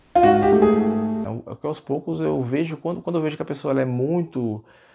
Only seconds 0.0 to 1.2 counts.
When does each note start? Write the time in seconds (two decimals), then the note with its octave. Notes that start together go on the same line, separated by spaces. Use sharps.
0.15 F4
0.23 G#2 F#4
0.42 G4
0.52 A3
0.62 G#4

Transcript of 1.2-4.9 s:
É o que aos poucos eu vejo quando, quando eu vejo que a pessoa é muito